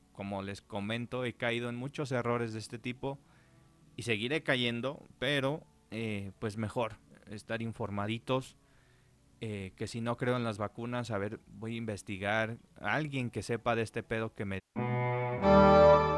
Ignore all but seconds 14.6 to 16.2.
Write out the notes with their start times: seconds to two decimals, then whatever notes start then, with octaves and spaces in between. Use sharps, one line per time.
14.77 B2
15.42 D#2 G3 A4 D6